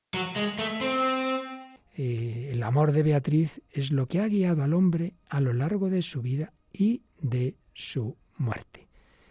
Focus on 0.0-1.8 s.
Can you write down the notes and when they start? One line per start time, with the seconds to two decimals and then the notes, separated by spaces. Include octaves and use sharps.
0.14 F#3
0.36 G#3
0.59 A3
0.81 C4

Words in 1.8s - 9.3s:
eh, el amor de Beatriz es lo que ha guiado al hombre a lo largo de su vida y de su muerte.